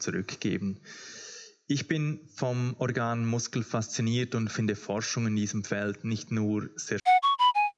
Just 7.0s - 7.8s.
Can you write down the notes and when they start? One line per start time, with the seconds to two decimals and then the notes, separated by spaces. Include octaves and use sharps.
7.06 F#5
7.23 C#6
7.39 B5
7.55 G#5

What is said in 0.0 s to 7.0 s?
zurückgeben. Ich bin vom Organ Muskel fasziniert und finde Forschung in diesem Feld nicht nur sehr